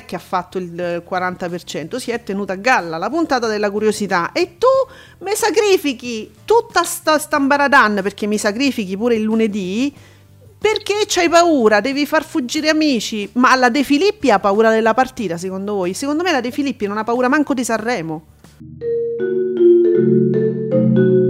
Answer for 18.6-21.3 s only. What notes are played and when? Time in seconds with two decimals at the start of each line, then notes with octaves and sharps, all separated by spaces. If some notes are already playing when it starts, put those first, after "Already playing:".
Already playing: F2 C3 D#3 A#3 D#4
18.81 A#4
19.19 D#3 A#3 F4 F#4
19.57 F4
19.85 A4
19.95 C#3 F#3 A3 F#4
20.34 A4
20.72 C3 F#3 A3 D#4 C5
20.96 F#4